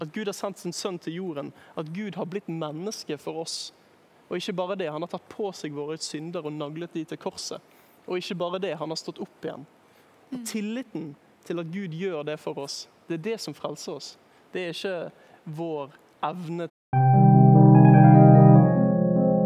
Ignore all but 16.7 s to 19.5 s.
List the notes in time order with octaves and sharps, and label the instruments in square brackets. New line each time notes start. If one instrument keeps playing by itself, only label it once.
[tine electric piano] C3 G5
D#3 G3
C3
D#3 G3
C3 G#5
G#5
D#3 G3 G5
F5
C3 D#5
D#3 G3 D#5
F3 C#5
G#3 C4
F3
G#3 C4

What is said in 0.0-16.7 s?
At Gud har sendt sin sønn til jorden. At Gud har blitt menneske for oss. Og ikke bare det, han har tatt på seg våre synder og naglet de til korset. Og ikke bare det, han har stått opp igjen. Og Tilliten til at Gud gjør det for oss, det er det som frelser oss. Det er ikke vår evne